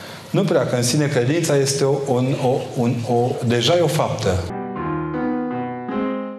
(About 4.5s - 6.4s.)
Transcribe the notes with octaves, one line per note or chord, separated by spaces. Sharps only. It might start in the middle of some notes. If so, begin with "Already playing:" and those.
Already playing: B2 G3
D#2 F4
D#3 B3
B2
G#3 C4